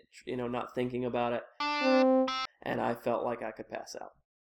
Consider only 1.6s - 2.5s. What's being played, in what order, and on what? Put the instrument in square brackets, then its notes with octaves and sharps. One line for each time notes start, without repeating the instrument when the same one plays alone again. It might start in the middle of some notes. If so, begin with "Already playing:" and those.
Already playing: [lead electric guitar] D4
[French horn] C4
[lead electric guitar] C4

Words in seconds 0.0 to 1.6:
you know, not thinking about it,